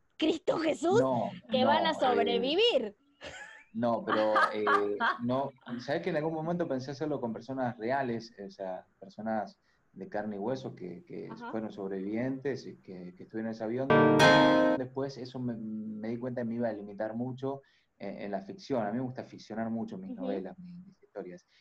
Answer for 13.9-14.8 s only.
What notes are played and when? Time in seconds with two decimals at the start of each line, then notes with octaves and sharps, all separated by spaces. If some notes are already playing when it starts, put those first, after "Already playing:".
Already playing: A#2 D3 G3 A#3 D#4
14.19 F3 C4 D#4 G#5